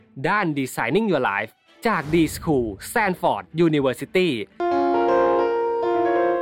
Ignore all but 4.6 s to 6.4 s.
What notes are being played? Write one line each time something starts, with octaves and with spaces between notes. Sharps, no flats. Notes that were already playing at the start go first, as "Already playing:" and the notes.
Already playing: F4
C#4
A#4
C5
G#4
A#4
F4
E4
C#5
C5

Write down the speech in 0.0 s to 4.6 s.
ด้าน Designing Your Life จาก D School Stanford University